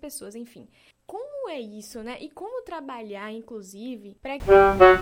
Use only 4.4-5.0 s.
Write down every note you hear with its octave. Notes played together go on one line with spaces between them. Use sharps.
G3
F#3